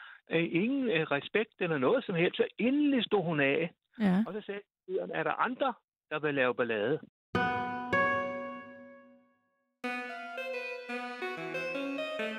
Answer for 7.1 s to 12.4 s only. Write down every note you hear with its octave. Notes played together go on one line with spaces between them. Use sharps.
B3
C#5
B3
F5
C5
B4
B3
F#4
E3
C5
C#4
D#5
A3